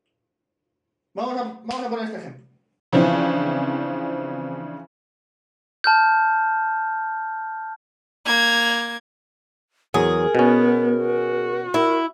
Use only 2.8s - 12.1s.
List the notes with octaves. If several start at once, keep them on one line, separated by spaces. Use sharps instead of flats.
C#3 E3 F3 C4 D4
A5 F6 G6
A#3 G#6
E2 F#3 G#4 A#4
B2 B3 C#4
F#4
E4 A#4